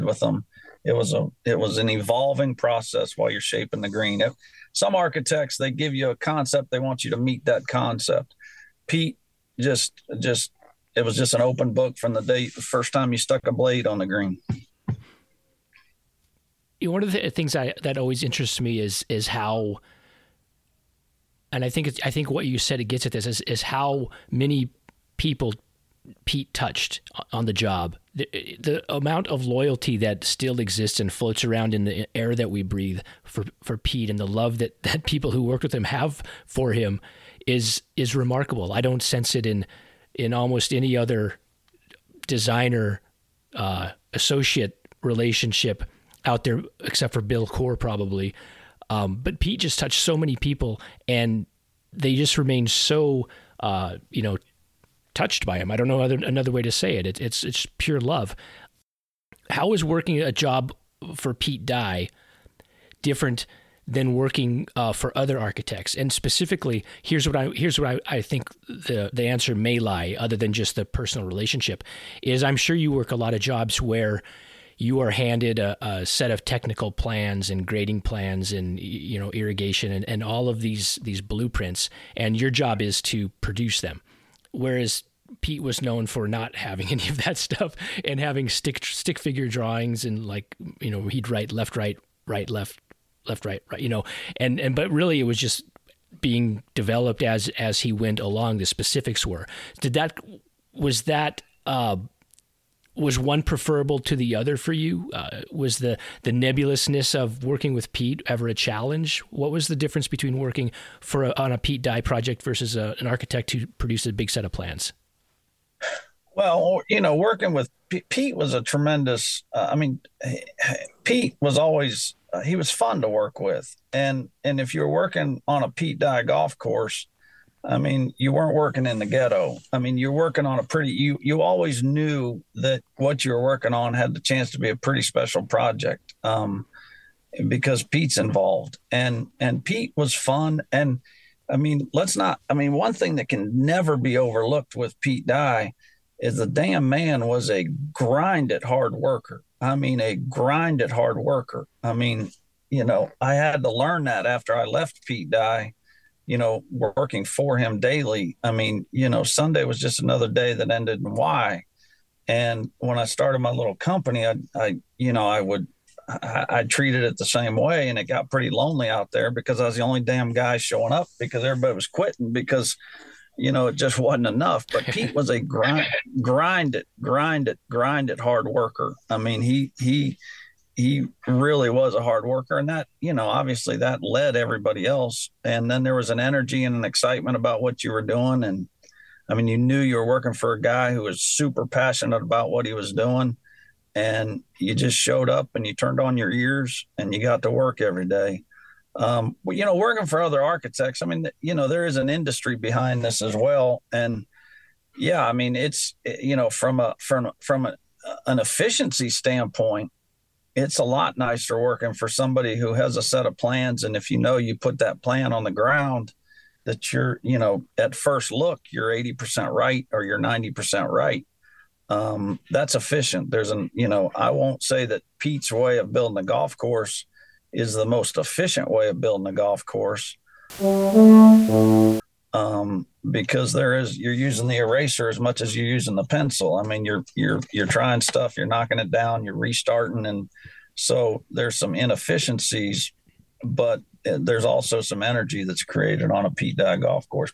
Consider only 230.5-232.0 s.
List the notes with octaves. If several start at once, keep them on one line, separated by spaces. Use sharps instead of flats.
G3
A3
A2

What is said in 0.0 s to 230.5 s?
with him. It was a, it was an evolving process while you're shaping the green. If, some architects, they give you a concept. They want you to meet that concept. Pete just, just, it was just an open book from the day, the first time you stuck a blade on the green one of the things I, that always interests me is is how, and I think I think what you said it gets at this is is how many people Pete touched on the job. The, the amount of loyalty that still exists and floats around in the air that we breathe for, for Pete and the love that, that people who work with him have for him is is remarkable. I don't sense it in in almost any other designer uh, associate relationship out there except for Bill Coore probably. Um, but Pete just touched so many people, and they just remain so uh, you know touched by him. I don't know other, another way to say it. it. It's it's pure love. How is working a job for Pete Dye different than working uh, for other architects? And specifically, here's what I here's what I, I think the the answer may lie, other than just the personal relationship, is I'm sure you work a lot of jobs where you are handed a, a, set of technical plans and grading plans and you know irrigation and, and all of these these blueprints and your job is to produce them whereas Pete was known for not having any of that stuff and having stick stick figure drawings and like you know he'd write left right right left left right right you know and and but really it was just being developed as as he went along the specifics were. Did that was that uh, was one preferable to the other for you? Uh, was the the nebulousness of working with Pete ever a challenge? What was the difference between working for a, on a Pete Dye project versus a, an architect who produced a big set of plans? Well, you know, working with P- Pete was a tremendous. Uh, I mean, Pete was always uh, he was fun to work with, and and if you're working on a Pete Dye golf course, I mean, you weren't working in the ghetto. I mean, you're working on a pretty. You you always knew that what you were working on had the chance to be a pretty special project, um, because Pete's involved, and and Pete was fun. And I mean, let's not. I mean, one thing that can never be overlooked with Pete Dye is the damn man was a grinded hard worker. I mean, a grinded hard worker. I mean, you know, I had to learn that after I left Pete Dye you know, working for him daily. I mean, you know, Sunday was just another day that ended in Y. And when I started my little company, I, I you know, I would, I, I treated it the same way, and it got pretty lonely out there because I was the only damn guy showing up because everybody was quitting because, you know, it just wasn't enough. But Pete was a grind, grind it, grind it, grind it hard worker. I mean, he he he really was a hard worker and that you know obviously that led everybody else. And then there was an energy and an excitement about what you were doing. And i mean you knew you were working for a guy who was super passionate about what he was doing. And you just showed up and you turned on your ears and you got to work every day. Um, you know working for other architects i mean you know there is an industry behind this as well. And yeah i mean it's you know from a from from a, an efficiency standpoint it's a lot nicer working for somebody who has a set of plans and if you know you put that plan on the ground that you're you know at first look you're 80% right or you're 90% right. Um, that's efficient. There's an you know i won't say that pete's way of building a golf course is the most efficient way of building a golf course